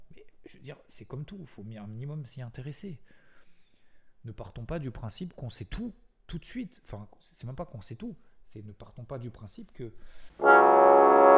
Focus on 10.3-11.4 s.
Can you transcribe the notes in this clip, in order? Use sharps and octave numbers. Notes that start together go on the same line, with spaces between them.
C#2 C#3 F#3 C#4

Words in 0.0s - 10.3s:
Mais je veux dire, c'est comme tout, il faut un minimum s'y intéresser. Ne partons pas du principe qu'on sait tout tout de suite. Enfin, c'est même pas qu'on sait tout, c'est ne partons pas du principe que,